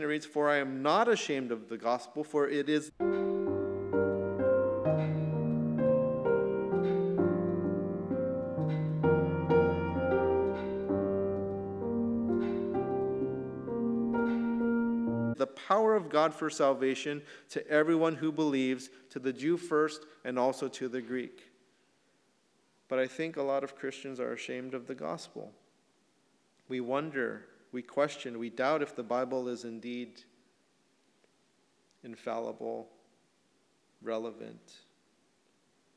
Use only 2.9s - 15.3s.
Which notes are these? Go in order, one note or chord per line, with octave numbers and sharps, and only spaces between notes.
G3 F4
G2
G2 A#4
C4 C5
D#3 D#5
A#3
C3 C5
G3 A#4
F3 G4
G2 F4
G2
C4
D#3
F2 A#4
F2 A#4
C4
G4
G3
G2
G2
A#3
G3 F4
C3 G4
C3
A#3
A#3 A#4
A#3
A#2